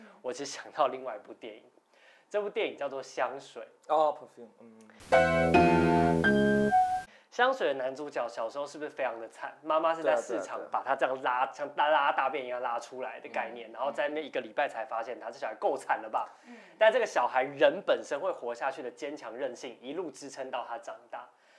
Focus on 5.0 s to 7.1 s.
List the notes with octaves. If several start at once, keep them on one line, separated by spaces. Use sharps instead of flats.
E2 C5 E5 F#5
F2 F4 D#7
C#2 G#3 G6
F#5